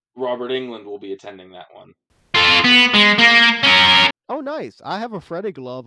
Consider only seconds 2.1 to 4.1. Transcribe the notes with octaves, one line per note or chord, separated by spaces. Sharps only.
F4 A4
B3
G#3
A#3
C#4 A#4